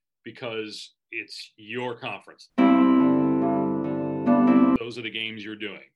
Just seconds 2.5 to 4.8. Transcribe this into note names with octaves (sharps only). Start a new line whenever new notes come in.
G2 C4 E4
D3
G2
D3
G2 B3 D4
C4 E4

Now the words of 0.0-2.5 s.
because it's your conference.